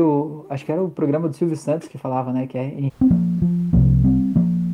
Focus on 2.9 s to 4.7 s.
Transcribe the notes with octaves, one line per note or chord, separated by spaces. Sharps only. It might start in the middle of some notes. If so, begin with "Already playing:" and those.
C4
F3 A#3
F3
C2 C3 F3 A#3
G3 C4
F3 A#3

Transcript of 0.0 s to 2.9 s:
o, acho que era o programa do Silvio Santos que falava, né? Que é em